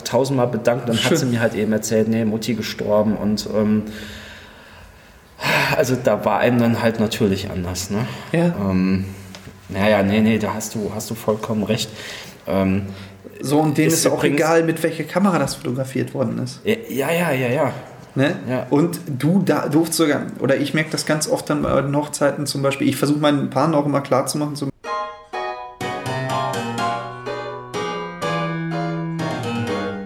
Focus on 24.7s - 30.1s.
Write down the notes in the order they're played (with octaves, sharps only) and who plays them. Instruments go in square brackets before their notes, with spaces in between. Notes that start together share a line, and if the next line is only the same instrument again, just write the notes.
[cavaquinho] A#4 D#5 G#5 C6
F#4 B4 D#5 G#5
[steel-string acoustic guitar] C#3 [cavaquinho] F#4 B4 D#5 G#5
[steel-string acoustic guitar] C3
[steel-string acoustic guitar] C3 [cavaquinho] D5 F5 G#5 C6
[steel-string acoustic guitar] A#2
[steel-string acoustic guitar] B2 [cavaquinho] D5 F5 G#5 C6
[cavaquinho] D#4 G#4 B4 D5
[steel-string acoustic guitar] F3 [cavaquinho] D#4 G#4 B4 D5
[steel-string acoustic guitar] E3 [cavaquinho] F4 G#4 B4 D5
[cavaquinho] F4 G#4 B4 D5
[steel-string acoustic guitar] C3 [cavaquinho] D#4 G#4 C#5 F5
[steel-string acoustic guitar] B2
A#2
G#2
[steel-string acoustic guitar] G2 [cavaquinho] D#4 G#4 C#5 F5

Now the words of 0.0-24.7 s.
tausendmal bedankt. Dann hat Schön. sie mir halt eben erzählt, nee, Mutti gestorben und ähm, also da war einem dann halt natürlich anders, ne? Ja. Ähm, naja, nee, nee, da hast du, hast du vollkommen recht. Ähm, So, und denen Ist ist, auch egal, mit welcher Kamera das fotografiert worden ist. ja, ja, ja, ja. Ne? Ja. Und du da durfst sogar, oder ich merke das ganz oft dann bei den Hochzeiten zum Beispiel, ich versuche meinen Paaren auch immer klarzumachen, zum